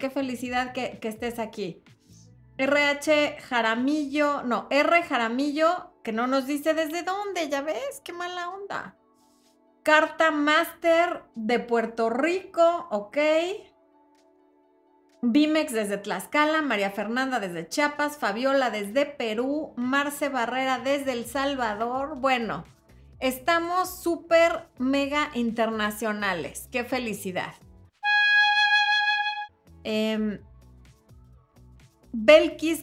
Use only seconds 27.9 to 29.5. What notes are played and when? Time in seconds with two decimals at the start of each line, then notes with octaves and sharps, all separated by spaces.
28.03 G#5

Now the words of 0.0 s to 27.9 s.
qué felicidad que, que estés aquí. RH Jaramillo, no, R Jaramillo, que no nos dice desde dónde, ya ves, qué mala onda. Carta Master de Puerto Rico, ok. Bimex desde Tlaxcala, María Fernanda desde Chiapas, Fabiola desde Perú, Marce Barrera desde El Salvador. Bueno, estamos súper mega internacionales. Qué felicidad.